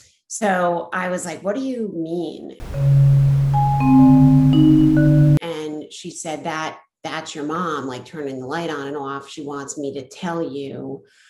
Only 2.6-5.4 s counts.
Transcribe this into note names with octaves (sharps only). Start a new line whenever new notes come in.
C#3
G#5
C4
D3
D#4
D3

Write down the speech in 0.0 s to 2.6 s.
so I was like, what do you mean?